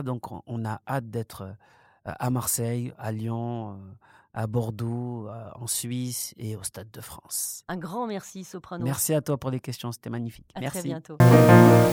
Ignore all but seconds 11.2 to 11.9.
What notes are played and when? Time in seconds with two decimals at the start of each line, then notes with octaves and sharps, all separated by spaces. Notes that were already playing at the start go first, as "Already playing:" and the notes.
Already playing: B2 F3
11.31 A#3 D#4
11.49 A#2 F3
11.66 A#3 D#4